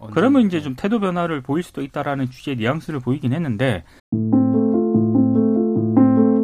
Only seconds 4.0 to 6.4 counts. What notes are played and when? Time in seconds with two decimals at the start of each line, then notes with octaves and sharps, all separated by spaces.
4.12 A2
4.32 C4
4.54 A3
4.74 F4
4.94 A2
5.15 C4
5.35 A3
5.56 F4
5.76 A2
5.97 C4
6.17 A3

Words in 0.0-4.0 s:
그러면 이제 좀 태도 변화를 보일 수도 있다라는 취지의 뉘앙스를 보이긴 했는데,